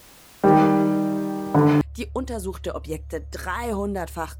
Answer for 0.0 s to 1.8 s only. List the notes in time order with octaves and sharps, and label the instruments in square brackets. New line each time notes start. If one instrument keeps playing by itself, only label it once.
[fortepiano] D#3 G3
D3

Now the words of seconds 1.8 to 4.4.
die untersuchte Objekte 300-fach